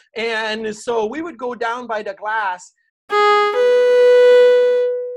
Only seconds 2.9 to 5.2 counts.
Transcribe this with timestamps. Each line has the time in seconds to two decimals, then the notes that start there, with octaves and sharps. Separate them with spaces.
3.11 G#4
3.56 B4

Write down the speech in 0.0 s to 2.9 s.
And so we would go down by the glass